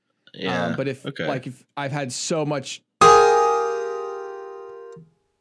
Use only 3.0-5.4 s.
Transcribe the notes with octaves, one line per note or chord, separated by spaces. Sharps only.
F4 G4 G#4 A#4 D#6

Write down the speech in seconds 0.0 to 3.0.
yeah. Um, but if okay. like if I've had so much